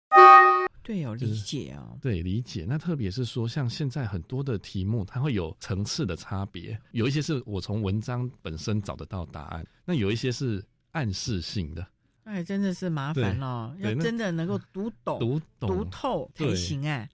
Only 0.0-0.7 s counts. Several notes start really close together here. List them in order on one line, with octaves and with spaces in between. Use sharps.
D#5 G5 F#4